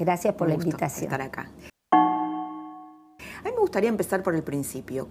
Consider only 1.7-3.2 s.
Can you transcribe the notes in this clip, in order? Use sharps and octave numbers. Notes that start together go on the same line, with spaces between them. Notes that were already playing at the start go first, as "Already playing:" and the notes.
D#4 F#5 C#6